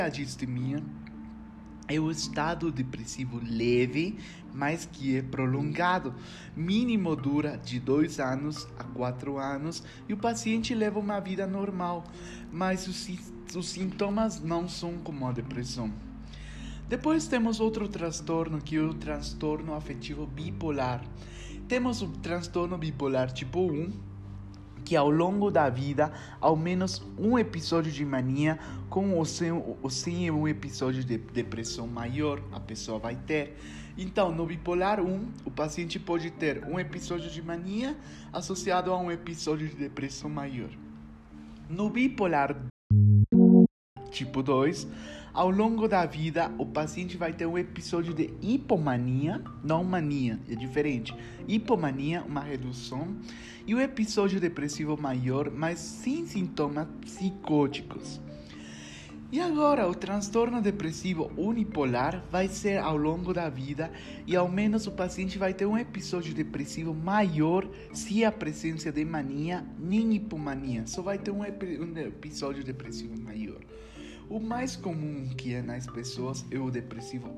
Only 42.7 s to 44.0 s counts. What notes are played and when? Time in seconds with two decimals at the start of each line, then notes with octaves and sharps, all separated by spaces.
42.90 G#2
43.32 F#3 A#3